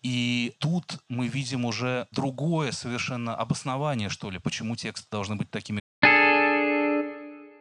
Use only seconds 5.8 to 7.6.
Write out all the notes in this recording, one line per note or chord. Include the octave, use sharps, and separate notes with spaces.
D4 G#4 A4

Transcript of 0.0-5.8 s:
И тут мы видим уже другое совершенно обоснование, что ли, почему тексты должны быть такими